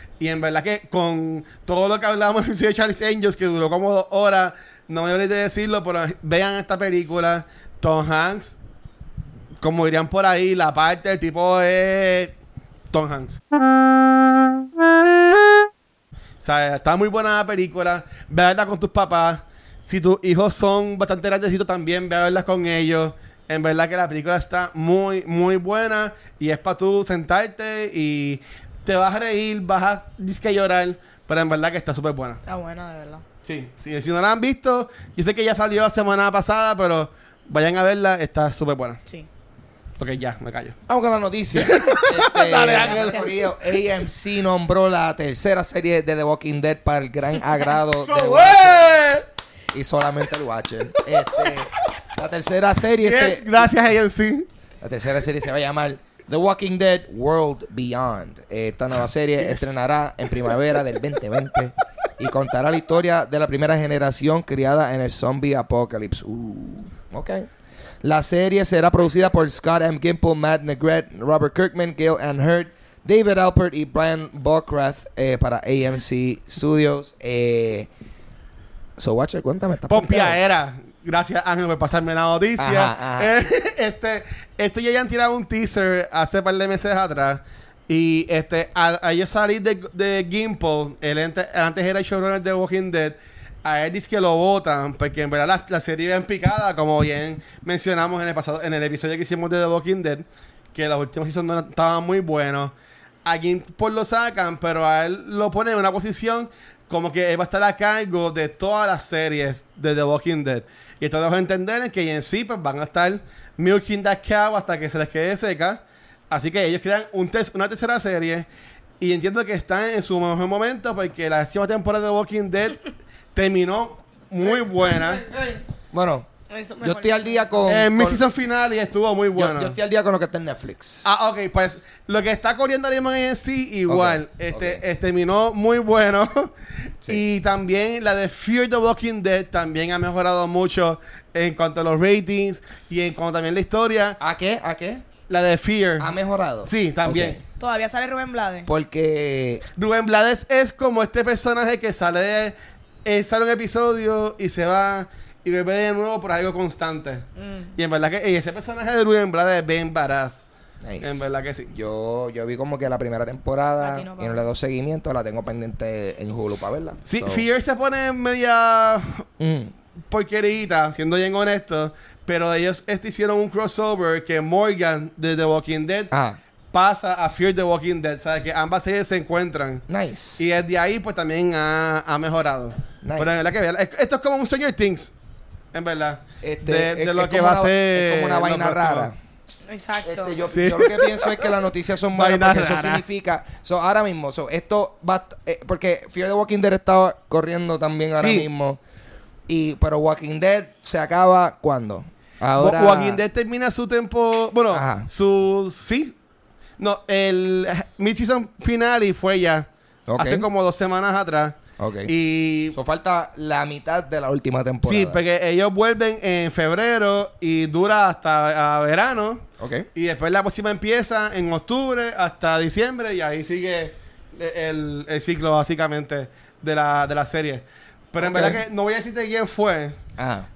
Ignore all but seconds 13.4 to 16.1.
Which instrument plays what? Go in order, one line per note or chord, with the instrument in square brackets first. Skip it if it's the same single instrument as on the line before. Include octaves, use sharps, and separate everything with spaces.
[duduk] D4
C4
E4
F4
G#4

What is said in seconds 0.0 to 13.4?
Y en verdad que con todo lo que hablamos en el episodio de Charlie's Angels, que duró como dos horas, no me olvidé de decirlo, pero vean esta película. Tom Hanks como dirían por ahí, la parte del tipo es Tom Hanks.